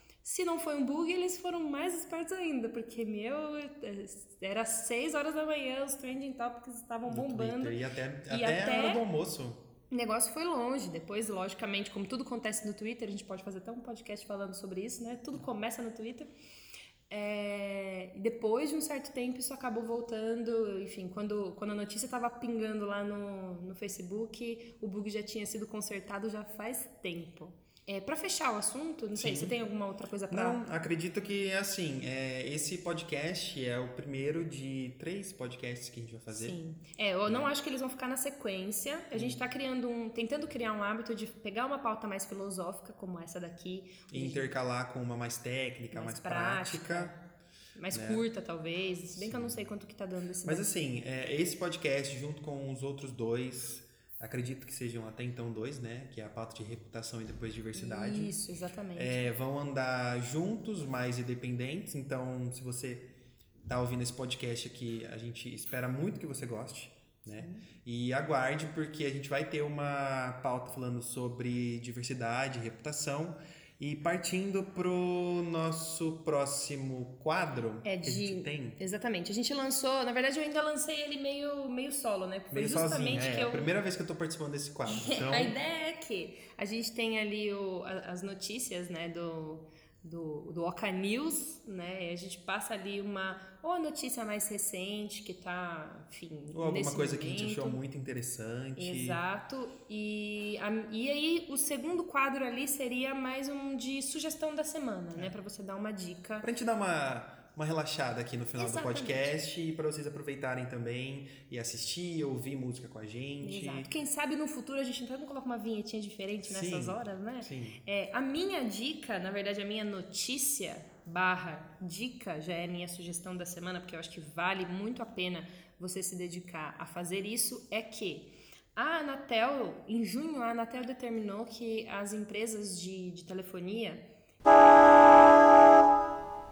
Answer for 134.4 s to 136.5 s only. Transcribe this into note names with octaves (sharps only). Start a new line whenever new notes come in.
D4 E4 G#4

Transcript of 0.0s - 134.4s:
Se não foi um bug, eles foram mais espertos ainda, porque, meu, era 6 horas da manhã, os trending topics estavam bombando. Twitter, e até, E até, até- a hora do almoço. O negócio foi longe. Depois, logicamente, como tudo acontece no Twitter, a gente pode fazer até um podcast falando sobre isso, né? Tudo começa no Twitter. É, depois de um certo tempo, isso acabou voltando. Enfim, quando, quando a notícia estava pingando lá no, no Facebook, o bug já tinha sido consertado já faz tempo. É, para fechar o assunto, não sei, Sim. você tem alguma outra coisa para Não, acredito que assim, é, esse podcast é o primeiro de três podcasts que a gente vai fazer. Sim. É, eu não acho que eles vão ficar na sequência. A gente tá criando um. tentando criar um hábito de pegar uma pauta mais filosófica, como essa daqui, E intercalar com uma mais técnica, mais, Mais prática. prática. mais curta, talvez. Se bem que eu não sei quanto que tá dando esse Mas daqui. assim, é, esse podcast, junto com os outros dois, acredito que sejam até então dois, né? Que é a pauta de reputação e depois diversidade. Isso, exatamente. É, vão andar juntos, mais independentes. Então, se você tá ouvindo esse podcast aqui, a gente espera muito que você goste, né? E aguarde, porque a gente vai ter uma pauta falando sobre diversidade, reputação. E partindo pro nosso próximo quadro É que a gente de. tem. Exatamente. A gente lançou. Na verdade, eu ainda lancei ele meio, meio solo, né? Porque Meio foi justamente sozinho, é, que é eu. a primeira vez que eu tô participando desse quadro. Então, A ideia é que a gente tem ali o, as notícias, né, do, do, do Oca News, né, e a gente passa ali uma, ou a notícia mais recente que tá, enfim, ou alguma coisa que a gente momento. achou muito interessante. Exato. E, a- e aí o segundo quadro ali seria mais um de sugestão da semana, É. né, para você dar uma dica. Pra gente dar uma, uma relaxada aqui no final Exatamente. do podcast e para vocês aproveitarem também e assistir, ouvir música com a gente. Exato. Quem sabe no futuro a gente então coloca uma vinhetinha diferente nessas Sim, horas, né? sim. É, a minha dica, na verdade, a minha notícia barra dica já é minha sugestão da semana, porque eu acho que vale muito a pena você se dedicar a fazer isso, é que A Anatel, em junho, a Anatel determinou que as empresas de, de telefonia